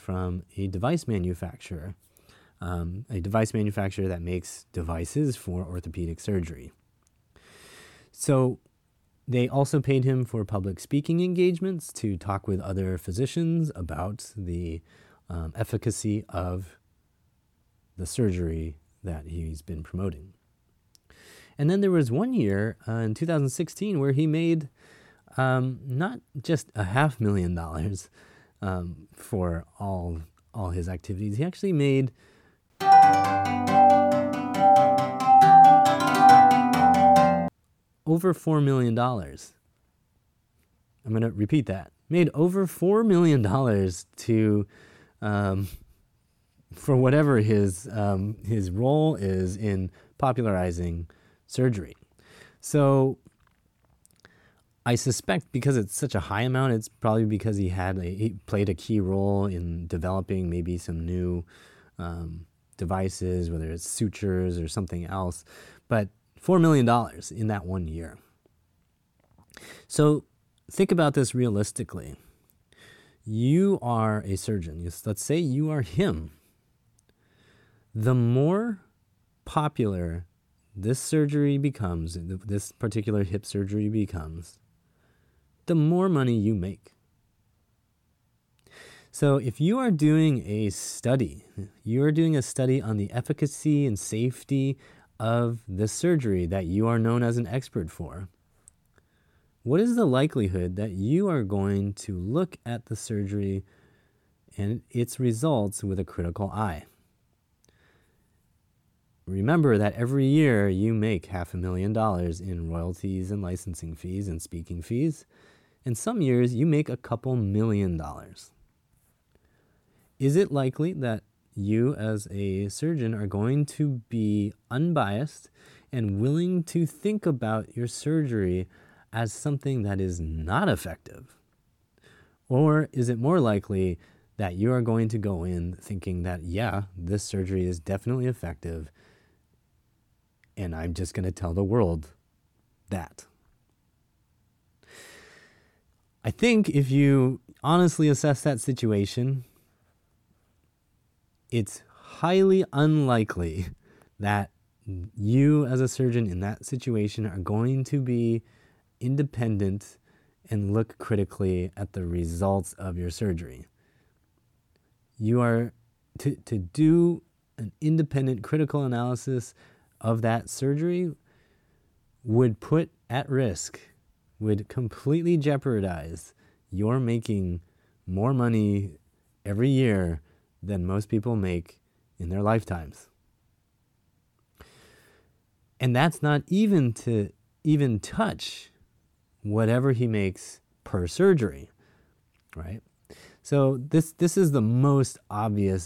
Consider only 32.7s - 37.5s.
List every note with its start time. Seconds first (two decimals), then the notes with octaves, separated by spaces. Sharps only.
32.80 F3 G4
32.92 B4
33.02 G2 B4
33.13 D5
33.24 G2 C5
33.45 B3
33.67 G3 C5
33.90 D4
34.12 C3
34.33 B3
34.54 G3
34.76 C3
34.98 C3
35.20 C4
35.41 E3 G4
35.64 D4
35.85 C3 E4
36.00 F4
36.07 B3
36.14 G4
36.29 C3 B4
36.51 B3
36.73 F2
36.94 G3
37.16 F3 C5